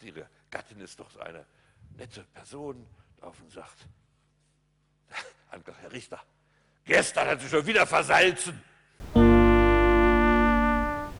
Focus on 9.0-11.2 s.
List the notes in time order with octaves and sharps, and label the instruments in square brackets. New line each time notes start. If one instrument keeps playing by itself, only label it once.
[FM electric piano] G1 A#3 [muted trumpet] D4 [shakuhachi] F4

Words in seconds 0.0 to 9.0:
Ihre Gattin ist doch eine nette Person. Darauf und sagt, Herr Richter, gestern hat sie schon wieder versalzen